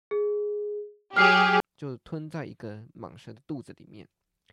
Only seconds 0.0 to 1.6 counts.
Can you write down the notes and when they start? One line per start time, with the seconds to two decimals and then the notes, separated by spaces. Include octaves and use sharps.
0.11 G#4
1.16 F#3 G4 G#4 F6 C7